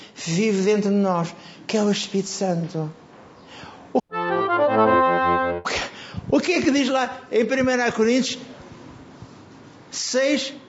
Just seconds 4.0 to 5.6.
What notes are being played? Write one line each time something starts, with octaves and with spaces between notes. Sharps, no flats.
F3 A4 A5
A2 G4 G5
A2 F4 F5
D4 D5
A2 C4 C5
A3 A4
F2 C4 C5
F2
F2
F2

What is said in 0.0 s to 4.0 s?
vive dentro de nós, que é o Espírito Santo. O